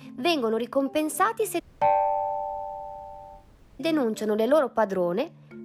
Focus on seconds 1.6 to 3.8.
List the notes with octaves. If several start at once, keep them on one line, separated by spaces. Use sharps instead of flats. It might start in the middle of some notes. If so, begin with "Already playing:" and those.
D5 G5 A5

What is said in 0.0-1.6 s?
vengono ricompensati se